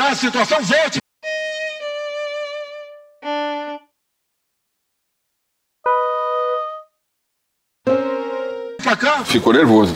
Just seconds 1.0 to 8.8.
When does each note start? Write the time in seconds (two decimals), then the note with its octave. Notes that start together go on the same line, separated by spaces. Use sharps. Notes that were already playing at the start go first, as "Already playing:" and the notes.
1.24 D#5
1.83 D5
3.24 D4
5.86 B4 D#5
7.87 C4 C#4 A#4 C5